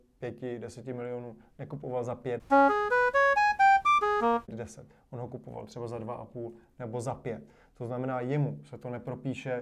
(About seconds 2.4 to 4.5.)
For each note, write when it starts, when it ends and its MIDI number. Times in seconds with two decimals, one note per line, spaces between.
2.51 2.68 61
2.69 2.88 68
2.91 3.09 71
3.14 3.33 73
3.36 3.51 80
3.59 3.76 79
3.85 3.98 86
4.02 4.20 68
4.21 4.37 58